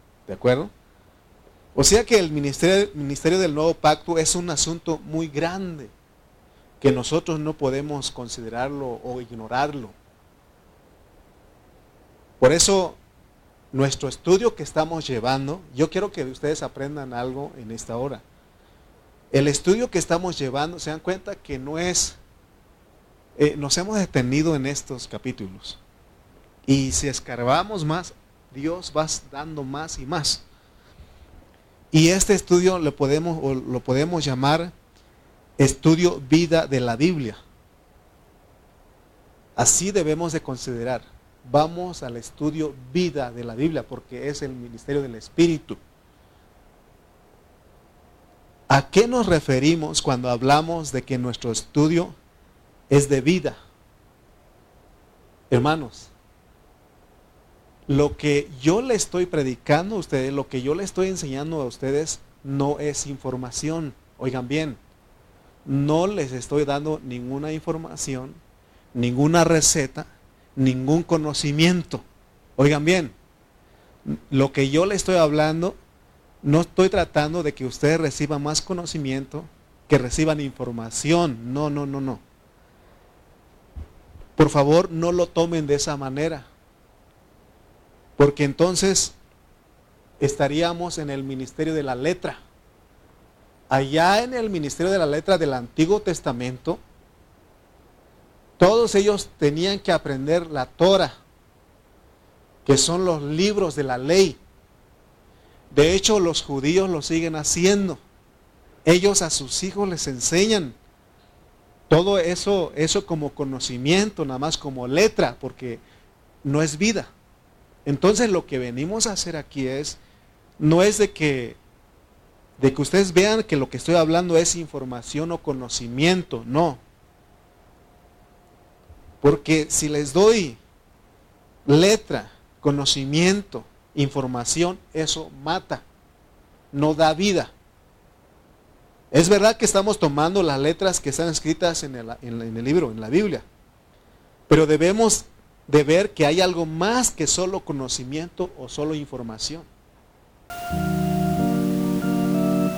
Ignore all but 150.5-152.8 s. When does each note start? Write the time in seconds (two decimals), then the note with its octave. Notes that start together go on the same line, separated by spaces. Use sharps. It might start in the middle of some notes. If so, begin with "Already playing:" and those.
Already playing: F5
150.70 D#2 D#3 F#3
151.37 D3 F#3 A#3 D4
152.02 D3 F#3 A#3 D4 F5
152.34 E5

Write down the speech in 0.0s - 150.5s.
¿De acuerdo? O sea que el ministerio, ministerio del nuevo pacto es un asunto muy grande que nosotros no podemos considerarlo o ignorarlo. Por eso nuestro estudio que estamos llevando, yo quiero que ustedes aprendan algo en esta hora. El estudio que estamos llevando, se dan cuenta que no es, eh, nos hemos detenido en estos capítulos. Y si escarbamos más, Dios va dando más y más. Y este estudio lo podemos, lo podemos llamar estudio vida de la Biblia. Así debemos de considerar vamos al estudio vida de la Biblia, porque es el ministerio del Espíritu. ¿A qué nos referimos cuando hablamos de que nuestro estudio es de vida? Hermanos, lo que yo le estoy predicando a ustedes, lo que yo le estoy enseñando a ustedes, no es información. Oigan bien, no les estoy dando ninguna información, ninguna receta, ningún conocimiento. Oigan bien, lo que yo le estoy hablando, no estoy tratando de que ustedes reciban más conocimiento, que reciban información. No, no, no, no. Por favor, no lo tomen de esa manera. Porque entonces estaríamos en el ministerio de la letra. Allá en el ministerio de la letra del Antiguo Testamento, todos ellos tenían que aprender la Torah, que son los libros de la ley. De hecho, los judíos lo siguen haciendo. Ellos a sus hijos les enseñan todo eso, eso como conocimiento, nada más como letra, porque no es vida. Entonces lo que venimos a hacer aquí es, no es de que, de que ustedes vean que lo que estoy hablando es información o conocimiento, no. Porque si les doy letra, conocimiento, información, eso mata, no da vida. Es verdad que estamos tomando las letras que están escritas en el, libro, en la Biblia, pero debemos de ver que hay algo más que solo conocimiento o solo información.